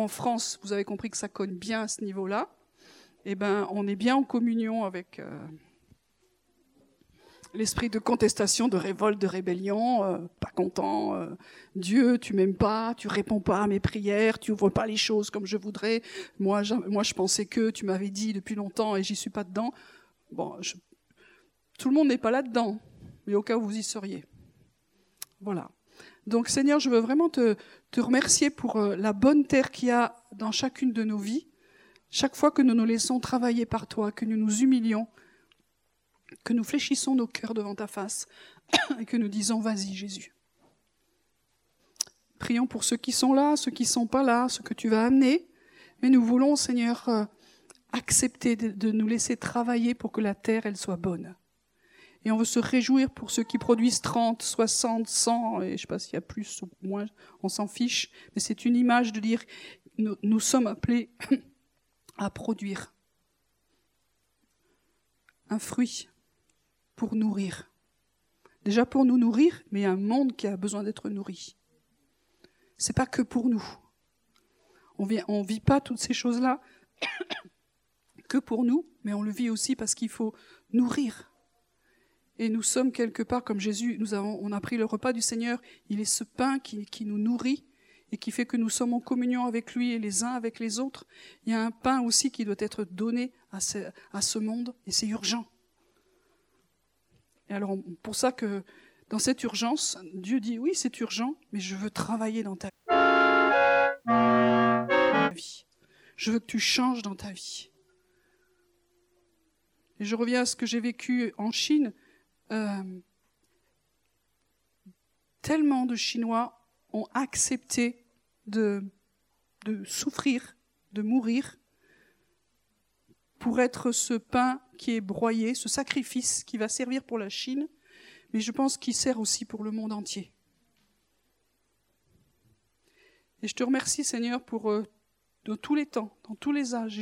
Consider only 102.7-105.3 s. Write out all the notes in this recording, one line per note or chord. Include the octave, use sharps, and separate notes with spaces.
G#3 C#4 F4 F#4 A4 F5
C#4 B4 F5 G#5
B2 A#3
C4 D#4 F#4 C5 C#5
D3 E3 F3 G#3 A#3 C#4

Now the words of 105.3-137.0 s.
vie. Je veux que tu changes dans ta vie. Et je reviens à ce que j'ai vécu en Chine. Euh, tellement de Chinois ont accepté de, souffrir, de mourir, pour être ce pain qui est broyé, ce sacrifice qui va servir pour la Chine, mais je pense qu'il sert aussi pour le monde entier. Et je te remercie Seigneur pour euh, de tous les temps, dans tous les âges et